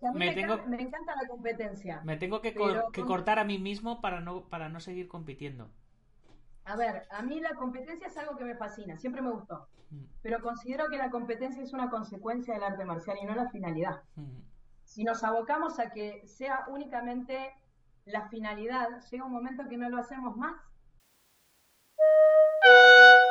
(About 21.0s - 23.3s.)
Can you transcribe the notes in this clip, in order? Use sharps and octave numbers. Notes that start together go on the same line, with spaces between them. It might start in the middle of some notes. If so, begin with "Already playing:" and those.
D#5
B4 F#5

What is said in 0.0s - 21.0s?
me, tengo encanta, me encanta la competencia. me tengo que, cor- que cortar a mí mismo para no para no seguir compitiendo. A ver, a mí la competencia es algo que me fascina, siempre me gustó, Mm, pero considero que la competencia es una consecuencia del arte marcial y no la finalidad. mm. Si nos abocamos a que sea únicamente la finalidad, llega un momento que no lo hacemos más